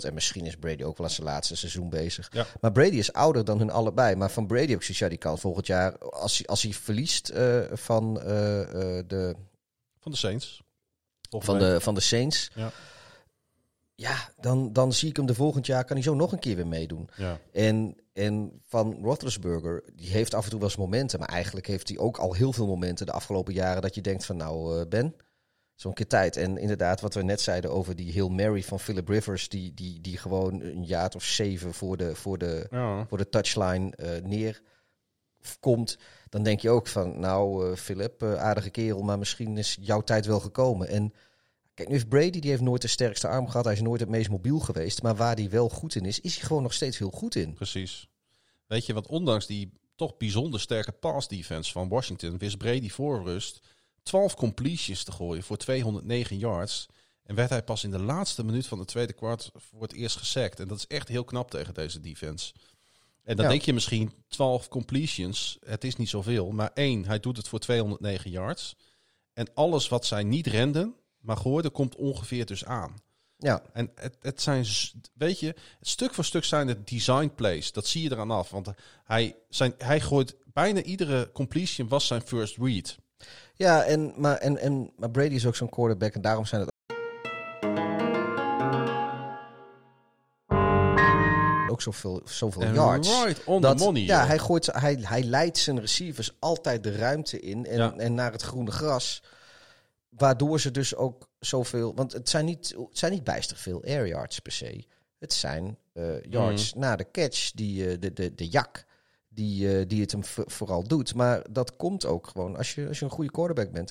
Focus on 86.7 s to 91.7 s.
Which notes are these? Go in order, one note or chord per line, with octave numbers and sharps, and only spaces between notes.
A#4
E5
G#2
E3
A#3
F4
C#4
C3
A#3
C#4
F#1 G2 G#3 A4
G#1 F3 D#4 C6 G#6 A#6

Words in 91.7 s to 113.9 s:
ook zoveel, zoveel En yards. right on dat, the money. Ja, joh. hij, gooit, hij, hij leidt zijn receivers altijd de ruimte in en, Ja. en naar het groene gras. Waardoor ze dus ook zoveel... Want het zijn niet, het zijn niet bijster veel air yards per se. Het zijn eh, yards Mhm. na de catch, die, eh, de, de, de jak, die, eh, die het hem vo- vooral doet. Maar dat komt ook gewoon als je, als je een goede quarterback bent...